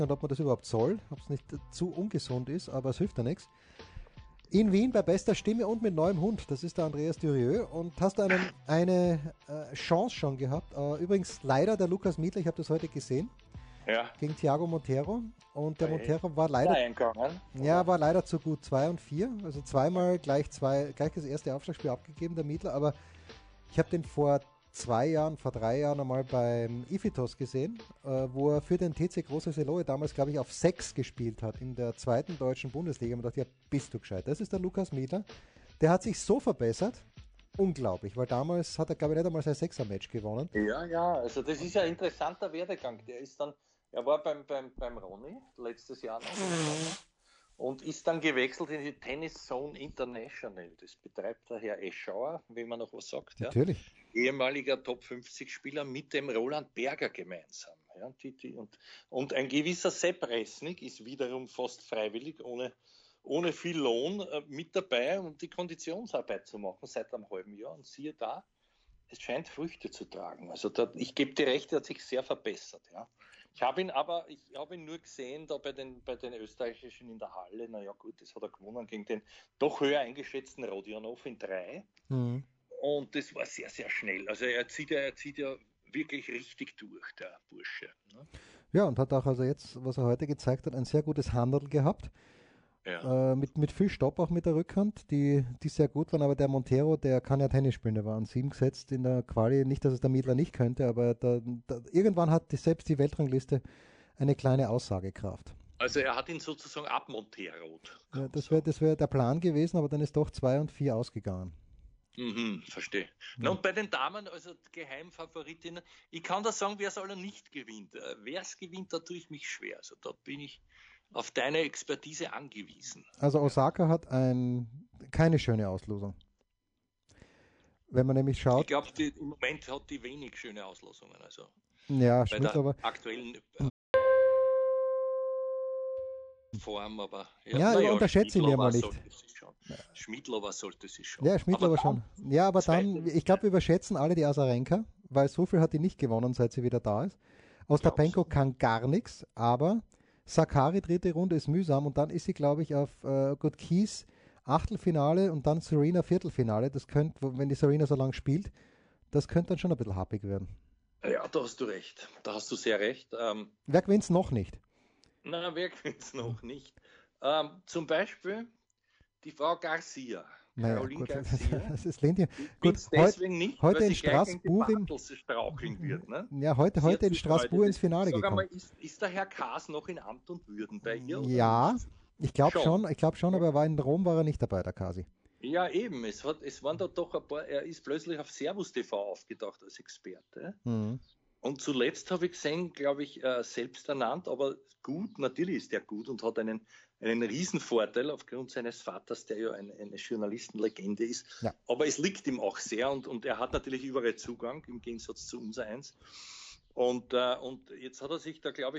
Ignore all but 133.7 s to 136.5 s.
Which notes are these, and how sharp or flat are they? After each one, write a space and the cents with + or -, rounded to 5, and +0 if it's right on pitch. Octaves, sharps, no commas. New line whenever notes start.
C5 +5